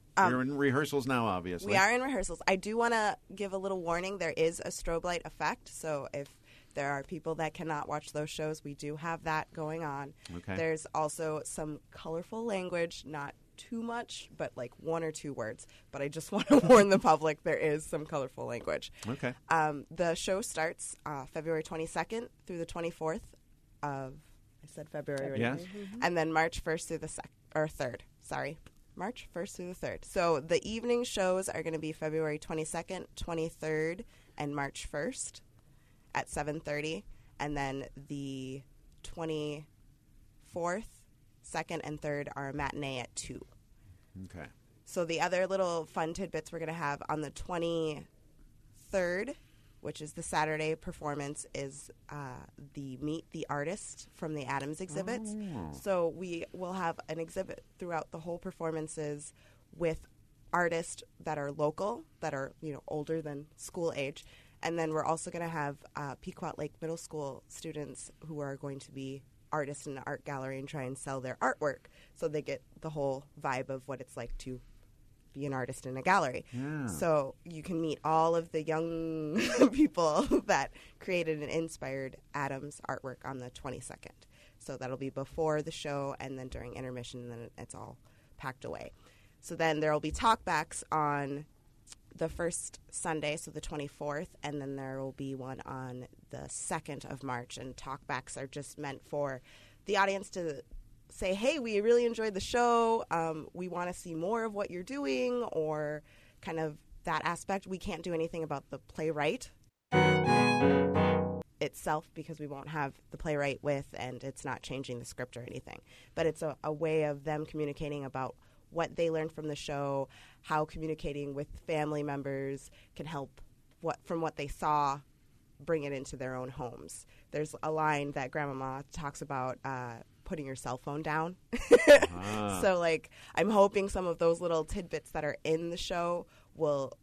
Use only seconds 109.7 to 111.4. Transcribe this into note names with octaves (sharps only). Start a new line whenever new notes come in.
F#2 D#3 F#3 B3 F#5
B2 G#3 B3 G#5
F#2 C#3 B3
F#2 D#3 G#3 B3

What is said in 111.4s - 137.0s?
itself because we won't have the playwright with, and it's not changing the script or anything. But it's a, a way of them communicating about what they learned from the show, how communicating with family members can help what from what they saw bring it into their own homes. There's a line that Grandmama talks about uh, putting your cell phone down. Ah. So, like, I'm hoping some of those little tidbits that are in the show will